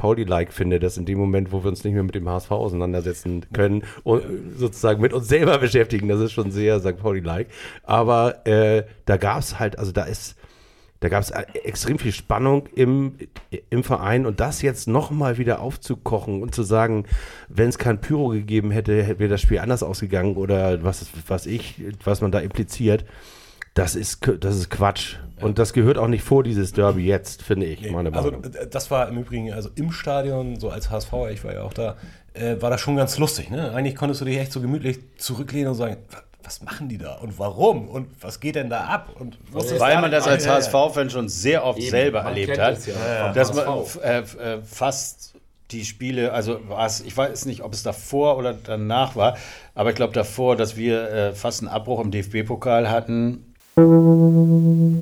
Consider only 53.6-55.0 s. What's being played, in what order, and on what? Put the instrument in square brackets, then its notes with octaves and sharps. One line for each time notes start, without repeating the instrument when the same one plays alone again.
[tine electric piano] E3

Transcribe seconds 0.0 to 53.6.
Pauli-like finde, dass in dem Moment, wo wir uns nicht mehr mit dem HSV auseinandersetzen können und sozusagen mit uns selber beschäftigen, das ist schon sehr St. Pauli-like. Aber äh, da gab es halt, also da ist, da gab es extrem viel Spannung im, im Verein und das jetzt nochmal wieder aufzukochen und zu sagen, wenn es kein Pyro gegeben hätte, hätte wäre das Spiel anders ausgegangen oder was, was ich, was man da impliziert. Das ist, das ist Quatsch. Und das gehört auch nicht vor dieses Derby jetzt, finde ich, meine Also Meinung. äh, das war im Übrigen, also im Stadion, so als HSV, ich war ja auch da, äh, war das schon ganz lustig. Ne? Eigentlich konntest du dich echt so gemütlich zurücklehnen und sagen, "Wa- was machen die da und warum und was geht denn da ab? Und Weil gar man das als. HSV-Fan schon sehr oft Eben, selber erlebt hat. es ja dass man HSV. äh, äh, fast die Spiele, also was, ich weiß nicht, ob es davor oder danach war, aber ich glaube davor, dass wir äh, fast einen Abbruch im DFB-Pokal hatten.